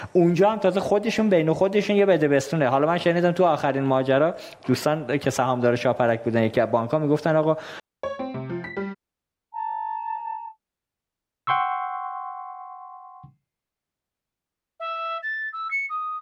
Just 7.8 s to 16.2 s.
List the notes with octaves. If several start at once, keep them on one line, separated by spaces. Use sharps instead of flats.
C#5
C4
C3
F3
B6
G3
A5 A#5
F#5 G5 C6 C#6 E6
E5
A6
E6
C#7
D#6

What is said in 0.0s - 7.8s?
اونجا هم تازه خودشون بین خودشون یه بده بستونه. حالا من شنیدم تو آخرین ماجرا دوستان که سهامدار شاپرک بودن یکی از بانک ها می‌گفتن آقا